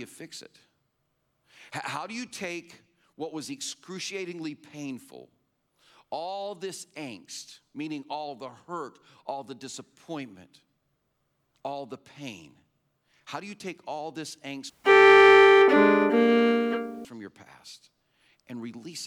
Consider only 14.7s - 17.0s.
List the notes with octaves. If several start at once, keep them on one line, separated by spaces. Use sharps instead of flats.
G4 A4
G#3 D4
A#3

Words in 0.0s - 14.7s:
you fix it? How do you take what was excruciatingly painful, all this angst, meaning all the hurt, all the disappointment, all the pain. How do you take all this angst